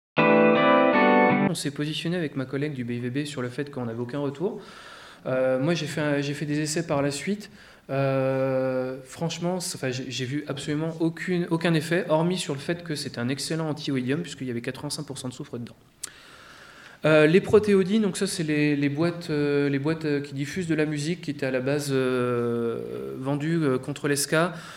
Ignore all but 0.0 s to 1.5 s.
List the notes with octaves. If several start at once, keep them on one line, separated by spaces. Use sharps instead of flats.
E3 A3 D4 G4 B4
C4 E4 B4 D5
G3 B3 D4 F#4 A4
D3 G3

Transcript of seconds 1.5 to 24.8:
On s'est positionné avec ma collègue du BIVB sur le fait qu'on n'avait aucun retour. Euh, moi j'ai fait, des essais par la suite. franchement, j'ai vu absolument aucun effet, hormis sur le fait que c'était un excellent anti-oïdium, puisqu'il y avait 85% de soufre dedans. Euh, les protéodines, donc ça c'est les, boîtes, euh, euh, qui diffusent de la musique qui étaient à la base vendues contre l'esca.